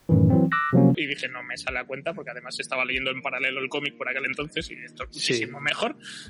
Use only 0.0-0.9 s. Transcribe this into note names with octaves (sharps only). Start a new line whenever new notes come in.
F#2 A2 D#3 E3
E3 F#3 C4
D6 E6 F#6 A#6
C3 F3 F#3 A#3 C#4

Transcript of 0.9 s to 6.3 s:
Y dije, no me sale a cuenta porque además estaba leyendo en paralelo el cómic por aquel entonces y esto es Sí. muchísimo mejor.